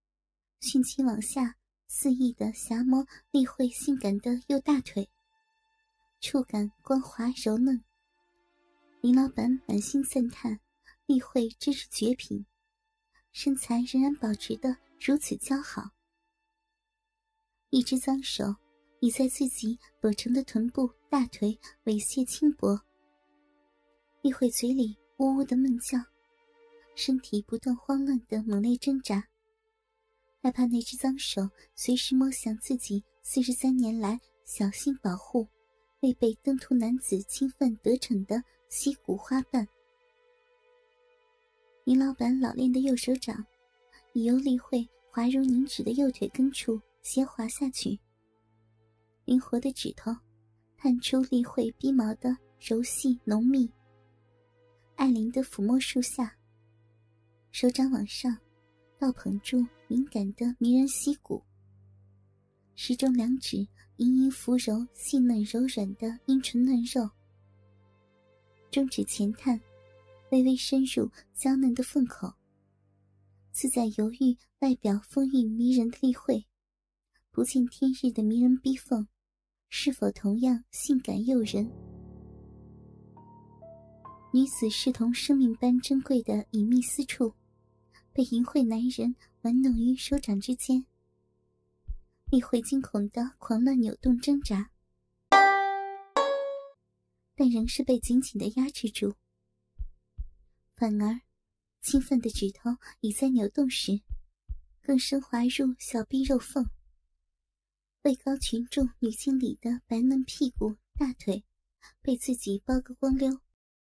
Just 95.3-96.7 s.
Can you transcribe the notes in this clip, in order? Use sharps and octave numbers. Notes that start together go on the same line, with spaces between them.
G4
C#5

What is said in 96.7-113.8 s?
但仍是被紧紧的压制住，反而。兴奋的指头已在扭动时，更深滑入小臂肉缝。位高权重女性里的白嫩屁股、大腿，被自己包个光溜。